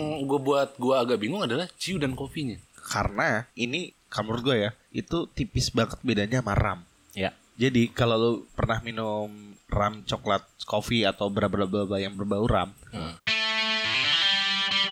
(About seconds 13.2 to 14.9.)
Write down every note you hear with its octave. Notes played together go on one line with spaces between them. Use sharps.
A3
A2
C3
D3
E3
G3
G3